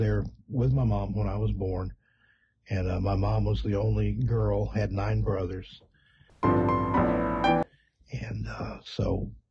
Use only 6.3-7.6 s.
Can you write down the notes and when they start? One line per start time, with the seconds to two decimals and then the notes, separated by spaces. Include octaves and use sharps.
6.43 A1 G2 D3 F3 C4 C6
6.69 C6
6.94 A1 A2 F3 B3 D4 B5
7.44 E3 B3 D4 G5